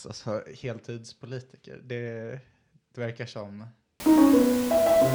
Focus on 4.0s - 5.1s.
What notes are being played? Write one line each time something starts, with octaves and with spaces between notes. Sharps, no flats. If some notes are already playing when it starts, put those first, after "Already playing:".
D#4
C#4
B3
E5
E5
C3